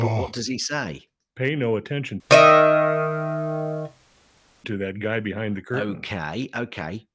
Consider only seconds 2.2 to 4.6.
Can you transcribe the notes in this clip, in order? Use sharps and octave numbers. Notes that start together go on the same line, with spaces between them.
D#3 D#5 E5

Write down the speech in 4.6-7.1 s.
to that guy behind the curtain. Okay, okay.